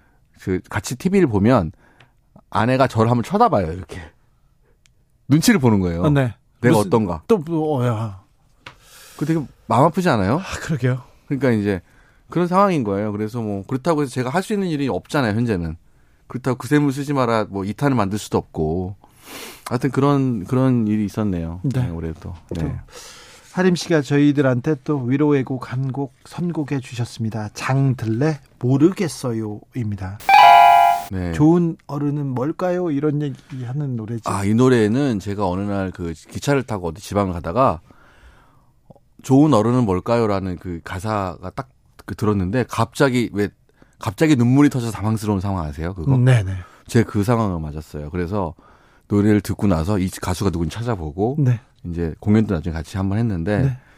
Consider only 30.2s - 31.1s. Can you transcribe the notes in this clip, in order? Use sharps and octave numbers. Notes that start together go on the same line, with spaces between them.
F5 G5 G#5 B5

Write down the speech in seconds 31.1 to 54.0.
네. 좋은 어른은 뭘까요? 이런 얘기 하는 노래죠. 아, 이 노래는 제가 어느 날 그 기차를 타고 어디 지방을 가다가 좋은 어른은 뭘까요라는 그 가사가 딱 그 들었는데 갑자기 왜 갑자기 눈물이 터져서 당황스러운 상황 아세요? 그거? 음, 네네. 제 그 상황을 맞았어요. 그래서 노래를 듣고 나서 이 가수가 누군지 찾아보고 네. 이제 공연도 나중에 같이 한번 했는데 네.